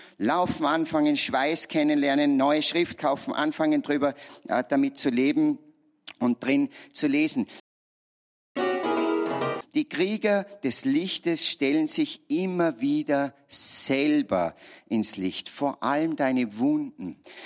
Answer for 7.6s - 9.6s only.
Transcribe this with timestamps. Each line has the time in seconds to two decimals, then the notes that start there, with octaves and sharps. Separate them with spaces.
8.57 C#4 F#4 G4
8.83 E4 G#4 A#4
8.96 G#3 E4 A#4
9.26 F2 C#3
9.41 G4 A#4 C5 D#5 G5